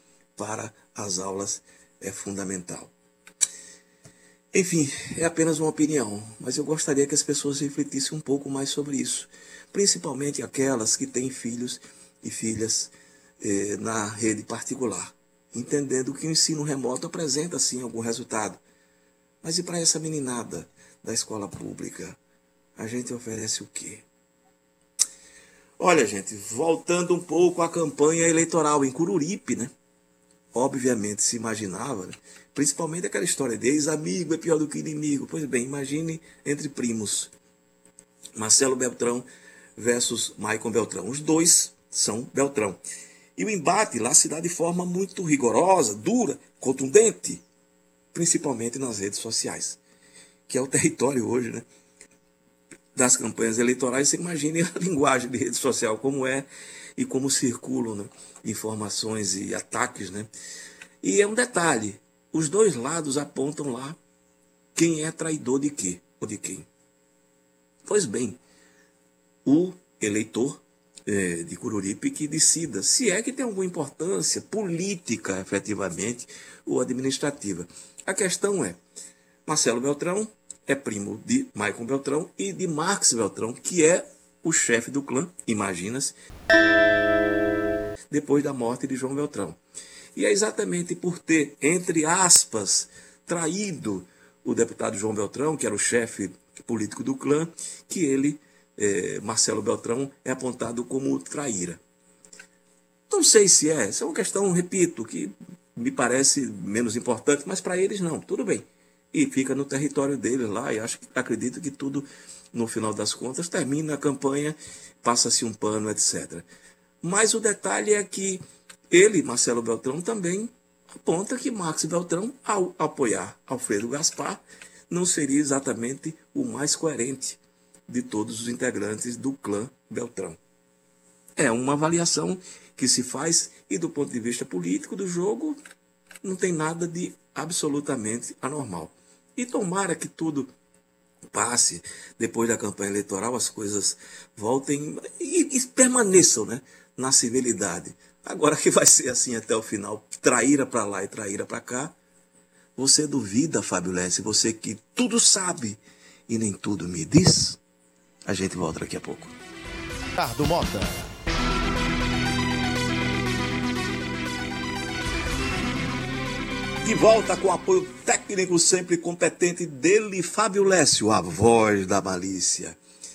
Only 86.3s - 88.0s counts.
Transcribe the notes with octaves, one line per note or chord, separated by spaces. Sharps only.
G#2 E4 E5 G6 A6 A#6